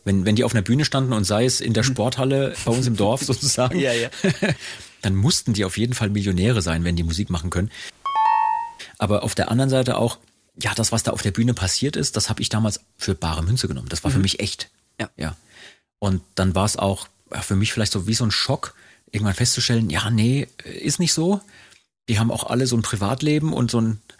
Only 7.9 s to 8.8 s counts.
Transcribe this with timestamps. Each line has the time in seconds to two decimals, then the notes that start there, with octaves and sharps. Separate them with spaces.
8.06 C#6
8.16 A5
8.25 A#5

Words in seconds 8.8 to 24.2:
Aber auf der anderen Seite auch, ja, das, was da auf der Bühne passiert ist, das habe ich damals für bare Münze genommen. Das war mhm. für mich echt. Ja. ja. Und dann war es auch für mich vielleicht so wie so ein Schock, irgendwann festzustellen, ja, nee, ist nicht so. Die haben auch alle so ein Privatleben und so ein,